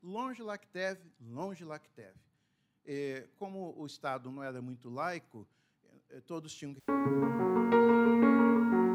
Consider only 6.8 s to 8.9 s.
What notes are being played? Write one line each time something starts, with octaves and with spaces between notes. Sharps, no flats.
C#4
C#3
A#3
F#3
A#3
A#3 A#4
A#3
A#3
C#4
A#3
A#3
F#3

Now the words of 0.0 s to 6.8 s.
longe lacteve, longe lacteve. É, como o Estado não era muito laico, é, todos tinham que